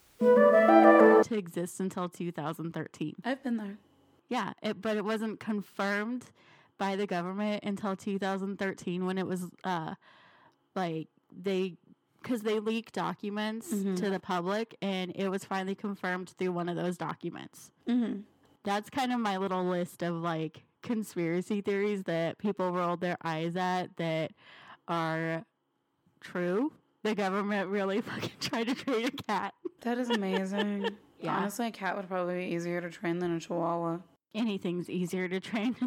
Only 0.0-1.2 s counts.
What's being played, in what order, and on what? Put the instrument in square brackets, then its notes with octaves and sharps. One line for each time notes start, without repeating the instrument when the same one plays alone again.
[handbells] A3 [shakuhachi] B4
[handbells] A3 [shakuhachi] D5
[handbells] A3 [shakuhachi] E5
[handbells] E4 [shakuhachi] G5
[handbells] B4 [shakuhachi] D5
[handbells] A3 [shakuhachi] A4